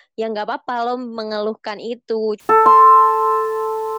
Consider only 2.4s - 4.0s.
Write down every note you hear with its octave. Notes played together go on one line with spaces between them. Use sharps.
A4
C6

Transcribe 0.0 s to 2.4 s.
ya nggak apa-apa lo mengeluhkan itu.